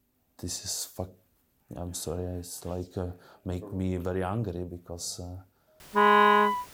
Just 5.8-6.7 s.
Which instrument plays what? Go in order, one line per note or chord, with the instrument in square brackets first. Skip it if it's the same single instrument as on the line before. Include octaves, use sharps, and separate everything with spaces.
[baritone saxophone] G#3 [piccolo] B5